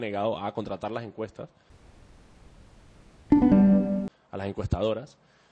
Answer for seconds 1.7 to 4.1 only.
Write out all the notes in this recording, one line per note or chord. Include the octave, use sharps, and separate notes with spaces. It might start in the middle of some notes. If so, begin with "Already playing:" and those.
D4
B3
G3